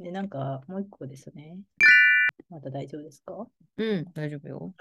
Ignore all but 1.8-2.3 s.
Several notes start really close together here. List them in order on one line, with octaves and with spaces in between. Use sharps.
D7 A6 F#6 B6 F7